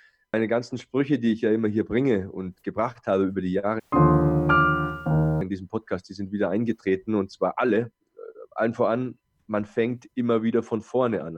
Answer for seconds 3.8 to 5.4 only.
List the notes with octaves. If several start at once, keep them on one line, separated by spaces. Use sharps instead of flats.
D#2 D3 F3 C6 D#6
D6 F6
D#2 D#3